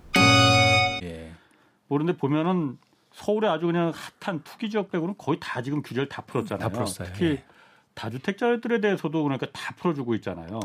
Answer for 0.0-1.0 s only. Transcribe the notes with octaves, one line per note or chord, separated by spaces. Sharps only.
G2 A#2 C#4 F#5 D#6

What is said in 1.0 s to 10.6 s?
예. 그런데 보면은 서울에 아주 그냥 핫한 투기 지역 빼고는 거의 다 지금 규제를 다 풀었잖아요. 다 풀었어요. 특히 예. 다주택자들에 대해서도 그러니까 다 풀어주고 있잖아요.